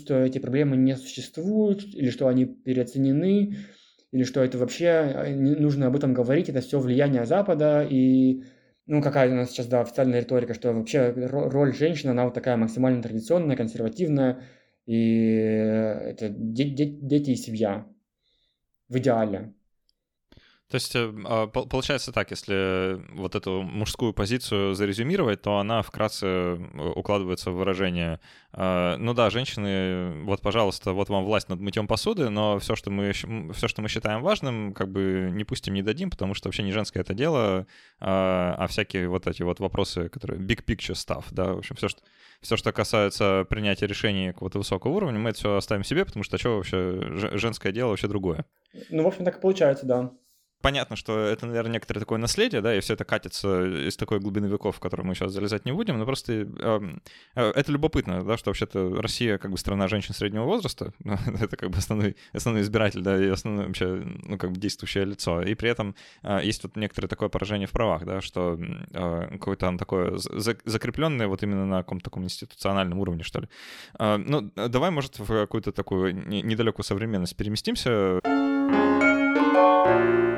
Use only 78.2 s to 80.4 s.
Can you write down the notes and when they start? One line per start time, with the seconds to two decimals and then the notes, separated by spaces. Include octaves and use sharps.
78.25 C#4 A4 F5
78.68 F2 G#3
79.01 D#5 F6 C#7
79.35 D4 A#4 C6
79.54 C#5 F#5 A5 C#6
79.85 A#1 F4 F#4 D5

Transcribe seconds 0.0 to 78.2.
что эти проблемы не существуют, или что они переоценены, или что это вообще не нужно об этом говорить, это все влияние Запада, и ну, какая у нас сейчас, да, официальная риторика, что вообще роль женщины, она вот такая максимально традиционная, консервативная, и это дети и семья в идеале. То есть э, а, получается так, если вот эту мужскую позицию зарезюмировать, то она вкратце э, укладывается в выражение э, «Ну да, женщины, вот, пожалуйста, вот вам власть над мытьем посуды, но все, что мы, все, что мы считаем важным, как бы не пустим, не дадим, потому что вообще не женское это дело, а, а всякие вот эти вот вопросы, которые big picture stuff, да, в общем, все, что, все, что касается принятия решений какого-то высокого уровня, мы это все оставим себе, потому что что вообще женское дело вообще другое». Ну, в общем, так и получается, да понятно, что это, наверное, некоторое такое наследие, да, и все это катится из такой глубины веков, в которую мы сейчас залезать не будем, но просто э, э, это любопытно, да, что вообще-то Россия как бы страна женщин среднего возраста, это как бы основной, основной избиратель, да, и основное вообще, ну, как бы действующее лицо, и при этом э, есть вот некоторое такое поражение в правах, да, что э, какое-то оно такое закрепленное вот именно на каком-то таком институциональном уровне, что ли. Э, ну, давай, может, в какую-то такую недалекую современность переместимся